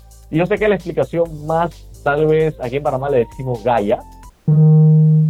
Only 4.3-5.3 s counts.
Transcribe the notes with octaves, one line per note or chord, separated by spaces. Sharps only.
D#3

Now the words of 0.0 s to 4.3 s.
Y yo sé que la explicación más, tal vez aquí en Panamá le decimos Gaia,